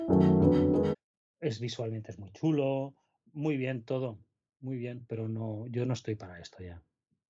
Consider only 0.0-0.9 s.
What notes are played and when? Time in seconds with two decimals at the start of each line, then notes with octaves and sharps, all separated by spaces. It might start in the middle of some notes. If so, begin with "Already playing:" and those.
Already playing: E4
0.08 F#2 D#3 F#3 A3
0.40 F2 D3 F#3 B3
0.71 D#3 G#3 B3 D#4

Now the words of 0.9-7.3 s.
Es visualmente es muy chulo. Muy bien todo. Muy bien, pero no, yo no estoy para esto ya.